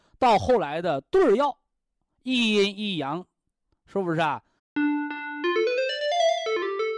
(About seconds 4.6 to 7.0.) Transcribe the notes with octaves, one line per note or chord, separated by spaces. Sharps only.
D4
D4
F4
A4
B4
C5
D5
D5
F5
E5
F5
E5
A4
F4
G4
A4